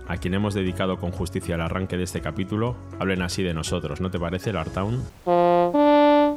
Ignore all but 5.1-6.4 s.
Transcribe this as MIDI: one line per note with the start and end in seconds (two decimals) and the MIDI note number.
5.28 5.67 53
5.75 6.32 62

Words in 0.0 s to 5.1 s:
a quien hemos dedicado con justicia el arranque de este capítulo, hablen así de nosotros, ¿no te parece, Lartown?